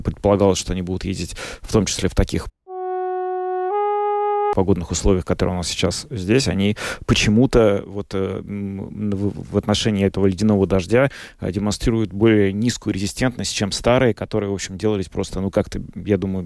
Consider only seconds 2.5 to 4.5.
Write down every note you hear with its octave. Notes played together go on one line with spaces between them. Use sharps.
F#4
G#4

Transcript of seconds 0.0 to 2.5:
предполагалось, что они будут ездить в том числе в таких